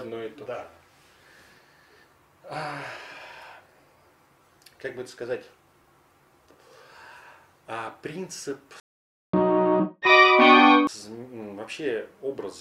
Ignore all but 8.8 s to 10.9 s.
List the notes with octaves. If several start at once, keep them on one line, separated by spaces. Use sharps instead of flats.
F#3 D#4
F#4 D#5 B5 D6 D#6 A#6
B3 D4 G5 C#6 D#6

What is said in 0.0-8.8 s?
одно и то же. Да. Как бы это сказать, а принцип,